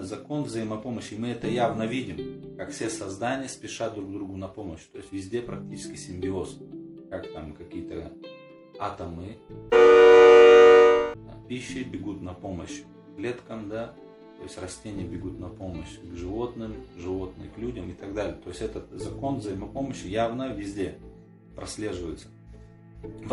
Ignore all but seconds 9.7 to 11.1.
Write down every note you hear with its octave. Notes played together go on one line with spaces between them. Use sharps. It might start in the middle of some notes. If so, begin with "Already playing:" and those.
B2 B3 D4 A#4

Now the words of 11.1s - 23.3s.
пищи бегут на помощь клеткам, да, то есть растения бегут на помощь к животным, животные к людям и так далее. То есть этот закон взаимопомощи явно везде прослеживается. В